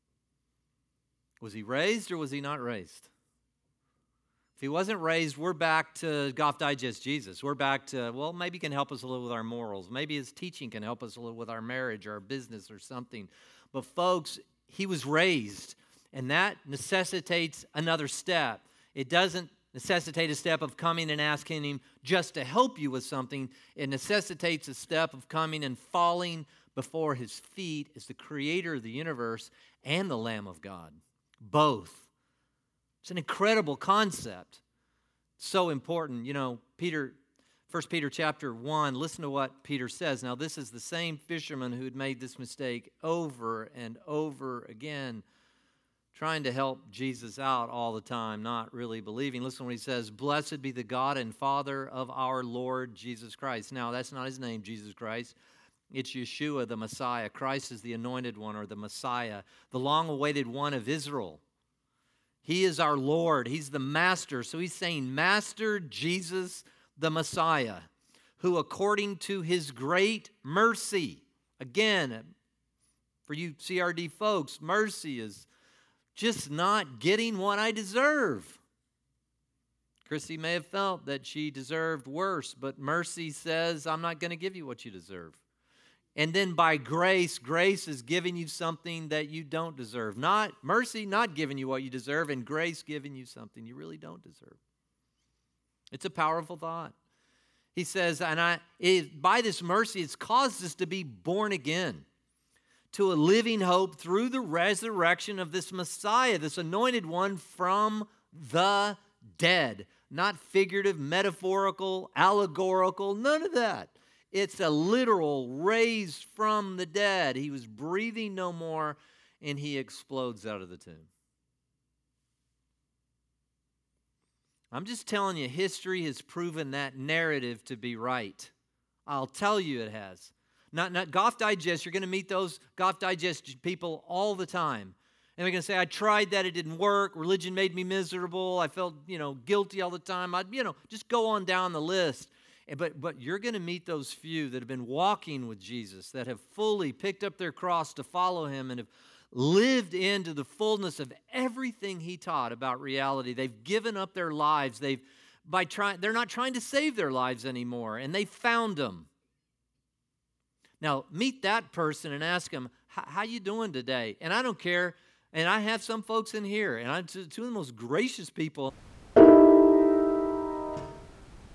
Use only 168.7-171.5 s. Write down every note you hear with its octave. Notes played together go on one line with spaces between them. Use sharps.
D#4 E4 G4 A4 A#4 E5